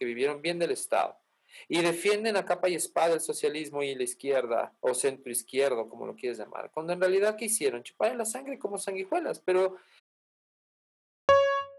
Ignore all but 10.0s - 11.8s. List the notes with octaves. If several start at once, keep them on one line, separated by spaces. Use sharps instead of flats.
C#5